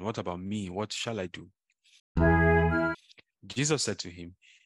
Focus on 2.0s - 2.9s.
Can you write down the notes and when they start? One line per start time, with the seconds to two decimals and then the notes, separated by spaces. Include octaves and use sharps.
2.17 E2 E4 G#4
2.69 E4 F6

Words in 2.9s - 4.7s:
Jesus said to him,